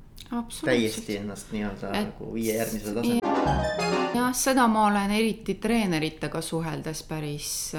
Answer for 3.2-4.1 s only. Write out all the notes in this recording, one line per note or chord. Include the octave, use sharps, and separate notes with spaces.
G#3 C#4 D4 F4 G4
C4 C#4 D#4 F#4 B4
C2 D3 F#3 A3 G#5 G6
D#5 A6
F3 F#3 G#4 F5 C7 D#7
C4 D4 F#4 D5 A#5